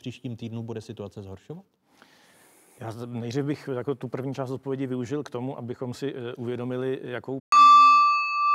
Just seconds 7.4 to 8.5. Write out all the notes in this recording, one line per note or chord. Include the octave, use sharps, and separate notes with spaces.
D6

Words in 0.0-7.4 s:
příštím týdnu bude situace zhoršovat? Já nejdřív bych jako tu první část odpovědi využil k tomu, abychom si eh, uvědomili, jakou